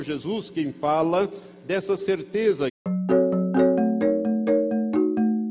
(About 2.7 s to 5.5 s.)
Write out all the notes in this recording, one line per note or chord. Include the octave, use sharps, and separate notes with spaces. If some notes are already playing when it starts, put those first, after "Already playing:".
F#3
C4 F#4 A4 C#5
F#3
C4 F#4 A4 C#5
A3
D#4 A#4 C#5
A3
D#4 A#4 C#5
A3
D#4 F#4
A3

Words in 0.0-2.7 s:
Jesus quem fala dessa certeza